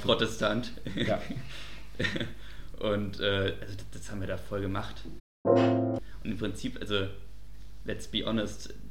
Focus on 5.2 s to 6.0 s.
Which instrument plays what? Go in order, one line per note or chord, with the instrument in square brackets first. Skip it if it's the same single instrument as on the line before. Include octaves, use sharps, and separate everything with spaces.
[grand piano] A2 A3 C4 F4 A#4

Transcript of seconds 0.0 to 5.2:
Protestant. Ja. Und äh, also das haben wir da voll gemacht.